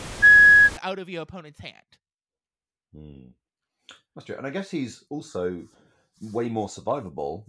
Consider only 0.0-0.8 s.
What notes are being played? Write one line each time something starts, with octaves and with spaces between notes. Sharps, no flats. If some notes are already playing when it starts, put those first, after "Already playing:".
G#6